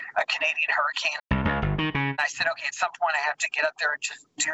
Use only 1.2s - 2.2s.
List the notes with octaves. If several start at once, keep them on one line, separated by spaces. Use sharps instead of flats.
C2
C#2
G1
D#3
C#3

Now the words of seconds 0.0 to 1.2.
a Canadian hurricane.